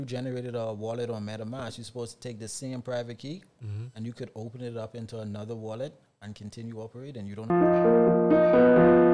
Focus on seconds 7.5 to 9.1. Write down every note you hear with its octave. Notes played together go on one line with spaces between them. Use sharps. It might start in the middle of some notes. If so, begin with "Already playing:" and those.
Already playing: F3
D#4
A#3
F3
D#4
B3
F3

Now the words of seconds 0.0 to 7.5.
you generated a wallet on MetaMask, you're supposed to take the same private key Mm-hmm. and you could open it up into another wallet and continue operating. You don't